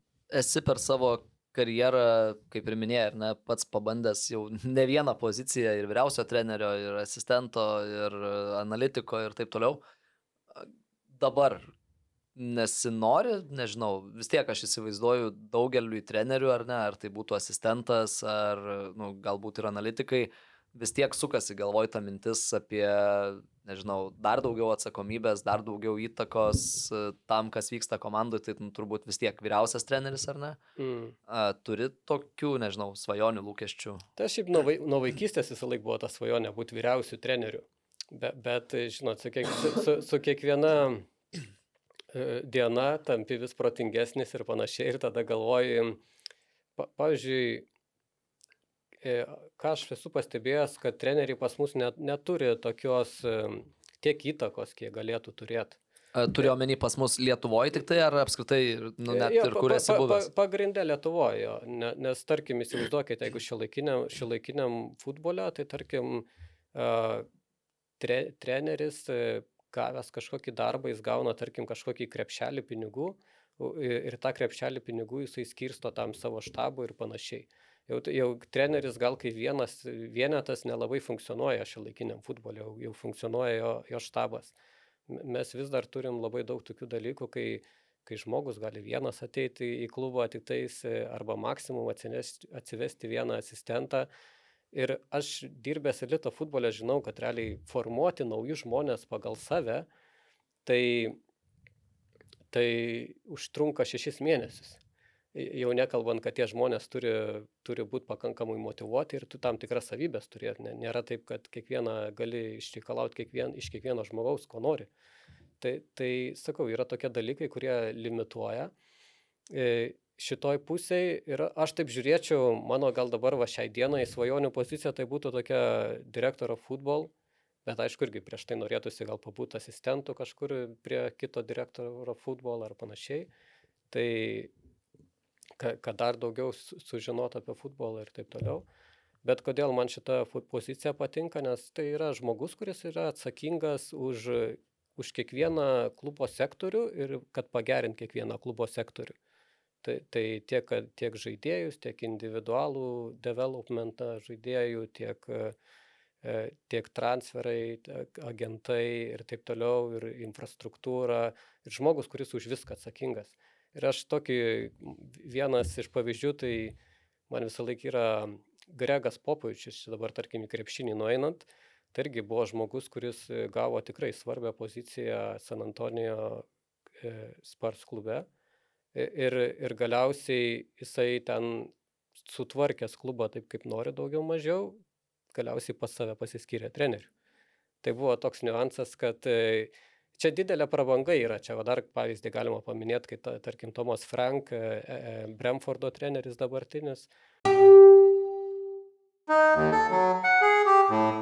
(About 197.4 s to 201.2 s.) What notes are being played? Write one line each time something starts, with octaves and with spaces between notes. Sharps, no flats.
G4
D#4
D#2
A4
F#3
F#5
G#4
G4
A2